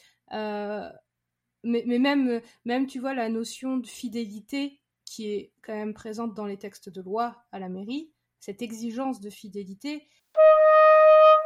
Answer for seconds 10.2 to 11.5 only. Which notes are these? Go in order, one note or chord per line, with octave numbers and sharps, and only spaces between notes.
D#5